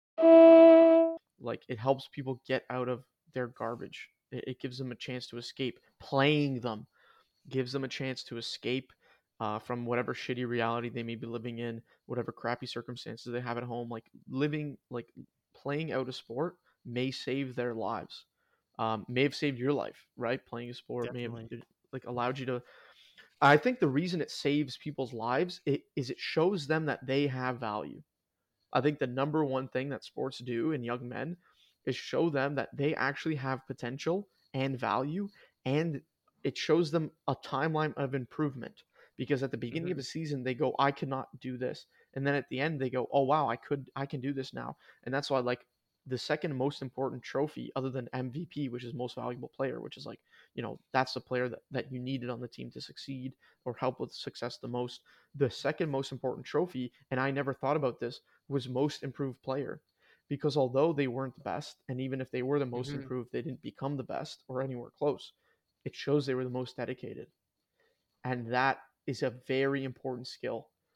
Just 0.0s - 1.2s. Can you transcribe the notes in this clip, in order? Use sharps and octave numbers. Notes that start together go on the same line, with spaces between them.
E4